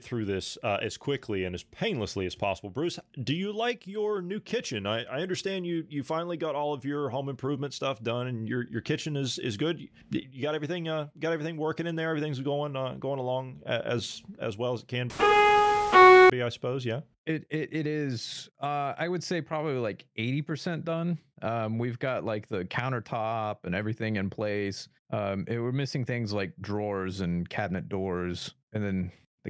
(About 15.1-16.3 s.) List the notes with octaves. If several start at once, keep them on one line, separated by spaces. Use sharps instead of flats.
G#4
F#4